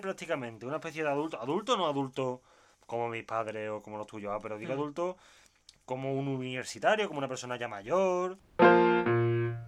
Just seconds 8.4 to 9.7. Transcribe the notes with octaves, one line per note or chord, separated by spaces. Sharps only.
F3 A#3 F4 C5
A#2